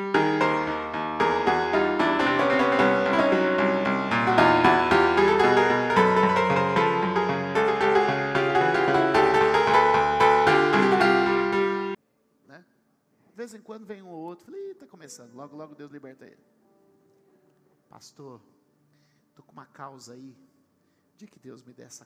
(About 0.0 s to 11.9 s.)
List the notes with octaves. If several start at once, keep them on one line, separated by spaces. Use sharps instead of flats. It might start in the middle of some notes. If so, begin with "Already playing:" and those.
Already playing: G3
D#3 G#4 A#4
D#2 A#4 C5
D#2
D#2
E2 G#4 A#4
E2 F#4 G#4
G3 D#4 F4
E2 D4 E4
C4 D4
C3
B3 C#4
C3 C4
B3 C#4
C4
C2 B3 C#4
C2
E4
C#4 D#4
F#3
C2
C2
A#2
F#4
E2 D#4 F4
E2 E4 F#4
E2 F4 G4
G3 G#4
A4
B2 F#4 G#4
G#4 A#4
B2
A#4
F#2 A4 B4
A4 B4
F#2
B4
A#4 C5
C#3
A#4 C5
F3 A4 B4
F#2
G#4 A#4
C#3
C#2 A4
G#4
C#2 G4 A4
F#4 G#4
C#3
C#3 F4 G4
G4
F#4 G#4
E3
F4 G4
C#3
E4 F#4
D2 G4 A4
G4 A4
D2
G#4 A#4
D2
A4 B4
D2
D2 A4 B4
D3 F4 G4
C2 G#4
G4
F#4
C2 F4 G4
G3
G3